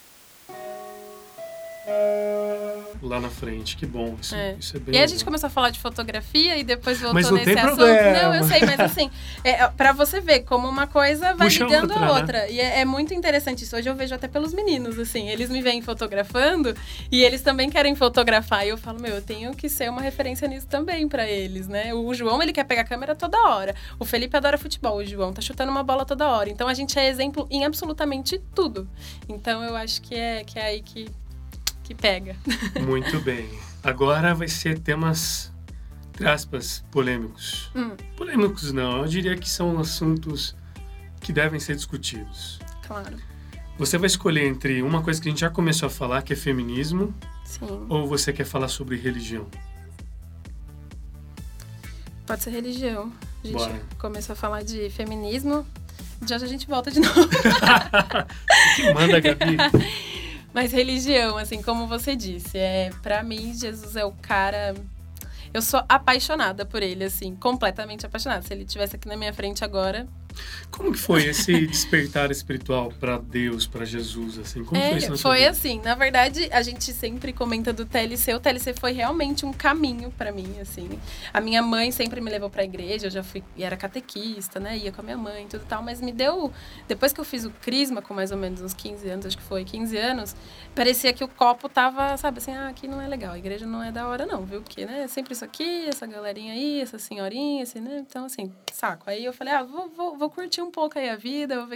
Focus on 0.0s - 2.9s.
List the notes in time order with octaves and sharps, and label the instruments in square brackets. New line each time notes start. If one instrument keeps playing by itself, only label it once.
[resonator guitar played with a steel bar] G#3 F#4
E5
[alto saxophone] G#3 [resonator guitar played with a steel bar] D#5 F5